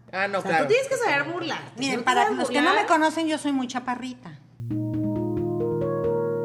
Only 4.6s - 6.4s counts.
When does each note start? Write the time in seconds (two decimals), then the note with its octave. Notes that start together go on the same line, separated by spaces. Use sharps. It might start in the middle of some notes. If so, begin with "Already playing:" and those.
Already playing: A#2
4.71 G#3 D#4
4.94 D#4
5.04 G#3
5.16 F4
5.37 D#3 F4
5.60 A#4
5.71 D#3
5.81 C#5
6.04 A#3 A#4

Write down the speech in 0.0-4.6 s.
Ah, no, o sea, claro. tú tienes que saber burlar. Miren, para los que no me conocen, yo soy muy chaparrita.